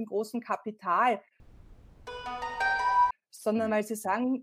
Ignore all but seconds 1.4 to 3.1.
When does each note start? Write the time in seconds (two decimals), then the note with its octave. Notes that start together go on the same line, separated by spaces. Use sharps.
2.07 B4
2.26 B3
2.42 A#5
2.60 G5
2.79 B5